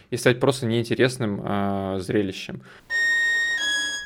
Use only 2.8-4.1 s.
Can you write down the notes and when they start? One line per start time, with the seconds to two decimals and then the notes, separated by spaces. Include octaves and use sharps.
2.92 A#6
3.59 G#6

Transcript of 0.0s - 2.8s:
и стать просто неинтересным э, зрелищем.